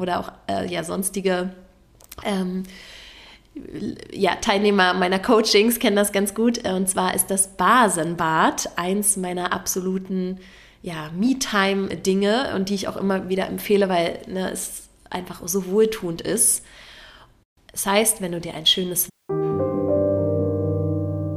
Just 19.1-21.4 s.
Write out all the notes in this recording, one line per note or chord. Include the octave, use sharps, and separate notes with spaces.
D#3 G4
G2
C5
G2
D5
G2
D#3 A#4
G2
D#3
D#3
D#3